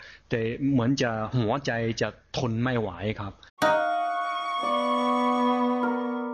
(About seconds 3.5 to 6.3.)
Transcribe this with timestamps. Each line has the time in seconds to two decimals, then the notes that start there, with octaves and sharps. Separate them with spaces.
3.62 D#4 D#5 F5 F#5 C#6
4.63 B3 D5
5.83 A#4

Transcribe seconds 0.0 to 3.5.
แต่เหมือนจะหัวใจจะทนไม่ไหวครับ